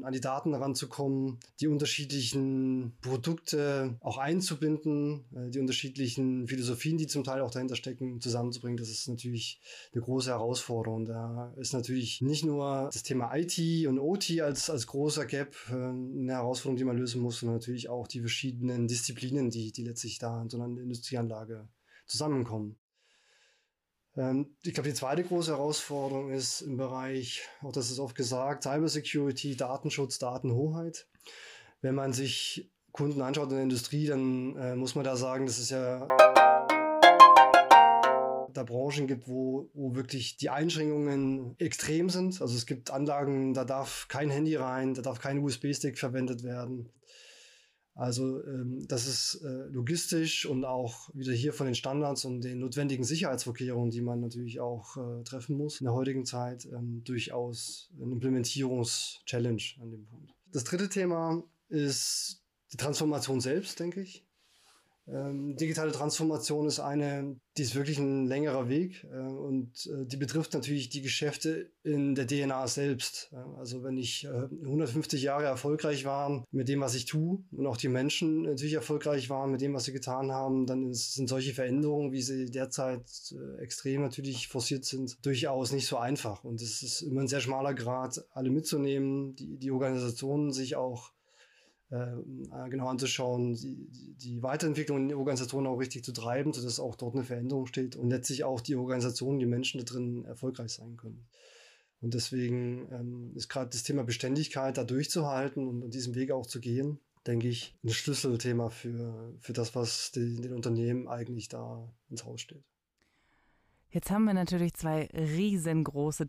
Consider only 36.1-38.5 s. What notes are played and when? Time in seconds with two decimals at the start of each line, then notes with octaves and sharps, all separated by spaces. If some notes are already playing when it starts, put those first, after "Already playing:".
Already playing: C3
36.19 D#5 G5
36.35 A#3 D#5 G5
36.69 D#4
37.03 F3 F5 G#5
37.20 G#5 C6
37.36 C3 G5 A#5
37.54 F5 G#5
37.71 A#3 G5 A#5
38.03 C3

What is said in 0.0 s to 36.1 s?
an die Daten heranzukommen, die unterschiedlichen Produkte auch einzubinden, äh, die unterschiedlichen Philosophien, die zum Teil auch dahinter stecken, zusammenzubringen, das ist natürlich eine große Herausforderung. Da ist natürlich nicht nur das Thema IT und OT als, als großer Gap äh, eine Herausforderung, die man lösen muss, sondern natürlich auch die verschiedenen Disziplinen, die, die letztlich da in so einer Industrieanlage zusammenkommen. Ähm, ich glaube, die zweite große Herausforderung ist im Bereich, auch das ist oft gesagt, Cybersecurity, Datenschutz, Datenhoheit. Wenn man sich Kunden anschaut in der Industrie, dann äh, muss man da sagen, dass es ja